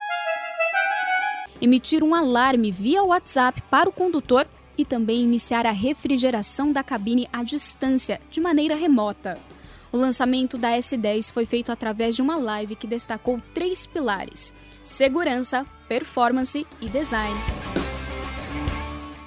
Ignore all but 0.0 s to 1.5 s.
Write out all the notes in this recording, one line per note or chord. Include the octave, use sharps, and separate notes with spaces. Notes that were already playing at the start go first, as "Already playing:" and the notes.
Already playing: G#5
F5
E5
F5
E5
F#5 G5
G#5
F#5
F#5
G5
G#5